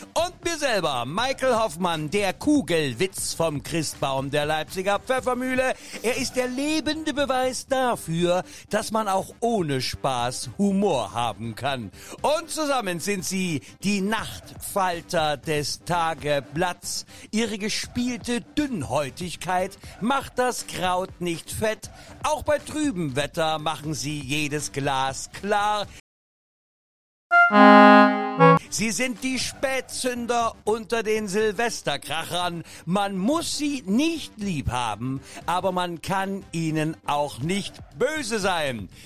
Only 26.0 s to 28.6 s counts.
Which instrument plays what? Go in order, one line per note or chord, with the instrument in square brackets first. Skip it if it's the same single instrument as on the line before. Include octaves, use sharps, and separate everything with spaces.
[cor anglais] F5
[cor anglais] G#3 [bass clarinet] C4
[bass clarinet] E3 [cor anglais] C#4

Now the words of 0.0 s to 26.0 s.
Und mir selber, Michael Hoffmann, der Kugelwitz vom Christbaum der Leipziger Pfeffermühle. Er ist der lebende Beweis dafür, dass man auch ohne Spaß Humor haben kann. Und zusammen sind sie die Nachtfalter des Tageblatts. Ihre gespielte Dünnhäutigkeit macht das Kraut nicht fett. Auch bei trübem Wetter machen sie jedes Glas klar.